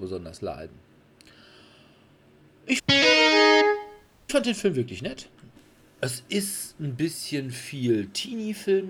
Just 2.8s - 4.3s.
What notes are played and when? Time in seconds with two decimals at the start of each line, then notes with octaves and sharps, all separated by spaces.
2.89 C#4
3.02 D#4 B4
3.17 A#4
3.31 G#4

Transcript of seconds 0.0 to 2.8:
besonders leiden. Ich